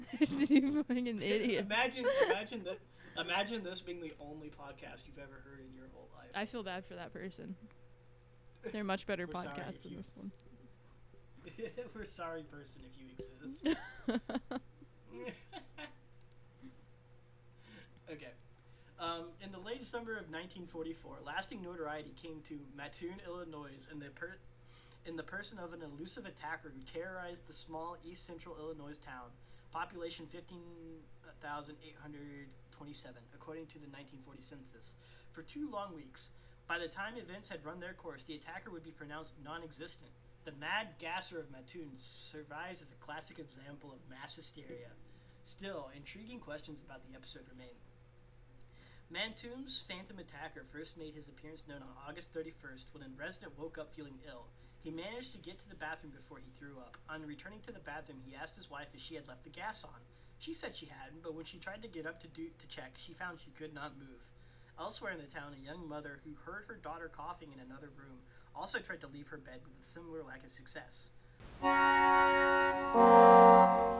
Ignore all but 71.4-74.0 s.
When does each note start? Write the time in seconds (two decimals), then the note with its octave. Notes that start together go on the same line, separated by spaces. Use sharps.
71.63 C#4 F#4 A#5
72.95 F#3 A#3 C4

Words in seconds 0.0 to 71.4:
you fucking idiot. imagine, imagine that. Imagine this being the only podcast you've ever heard in your whole life. I feel bad for that person. They're much better podcasts than you- this one. We're sorry, person, if you exist. Okay. Um, in the late summer of 1944, lasting notoriety came to Mattoon, Illinois, in the per- in the person of an elusive attacker who terrorized the small east central Illinois town, population 15,827, according to the 1940 census, for two long weeks. By the time events had run their course, the attacker would be pronounced non existent. The Mad Gasser of Mattoon survives as a classic example of mass hysteria. Still, intriguing questions about the episode remain. Mattoon's phantom attacker first made his appearance known on August 31st when a resident woke up feeling ill. He managed to get to the bathroom before he threw up. On returning to the bathroom, he asked his wife if she had left the gas on. She said she hadn't, but when she tried to get up to do to check, she found she could not move. Elsewhere in the town, a young mother who heard her daughter coughing in another room also tried to leave her bed with a similar lack of success.